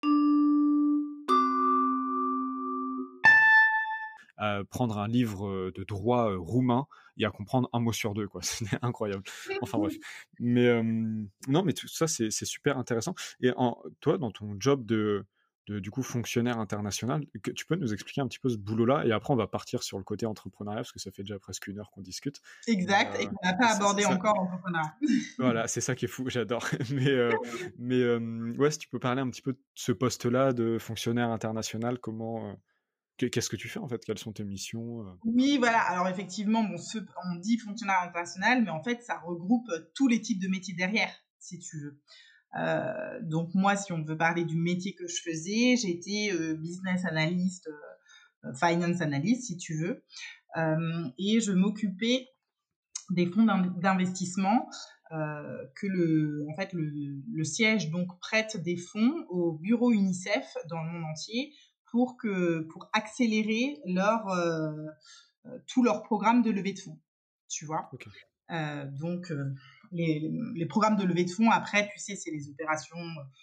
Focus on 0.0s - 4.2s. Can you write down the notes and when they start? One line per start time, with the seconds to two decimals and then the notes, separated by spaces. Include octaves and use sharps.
0.03 D4
1.28 C4 F#4 D6 D#6
3.25 A5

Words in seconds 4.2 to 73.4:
à prendre un livre euh, de droit euh, roumain et à comprendre un mot sur deux, quoi. C'était incroyable. Enfin bref. Mais non, mais tout ça c'est c'est super intéressant. Et en, toi, dans ton job de de du coup fonctionnaire international, que, tu peux nous expliquer un petit peu ce boulot-là? Et après on va partir sur le côté entrepreneuriat parce que ça fait déjà presque une heure qu'on discute. Exact. Euh, et qu'on n'a pas abordé encore en entrepreneur. Voilà, c'est ça qui est fou, j'adore. Mais euh, mais euh, ouais, si tu peux parler un petit peu de ce poste-là de fonctionnaire international, comment euh, qu'est- qu'est-ce que tu fais en fait? Quelles sont tes missions Oui, voilà. Alors effectivement, bon, ce, on dit fonctionnaire international, mais en fait, ça regroupe tous les types de métiers derrière, si tu veux. Euh, donc moi, si on veut parler du métier que je faisais, j'étais euh, business analyst, euh, euh, finance analyst, si tu veux, Euh, et je m'occupais des fonds d'in- d'investissement que le, en fait, le, le siège donc prête des fonds au bureau UNICEF dans le monde entier pour que pour accélérer leur tout leur programme de levée de fonds. Tu vois. Ok. Euh, donc euh, les, les programmes de levée de fonds après tu sais c'est les opérations euh,